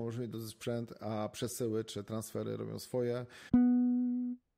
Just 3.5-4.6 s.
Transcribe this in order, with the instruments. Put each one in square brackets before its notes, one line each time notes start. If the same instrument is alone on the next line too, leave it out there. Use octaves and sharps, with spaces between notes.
[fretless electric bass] B3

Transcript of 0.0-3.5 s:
mieć dobry sprzęt, a przesyły czy transfery robią swoje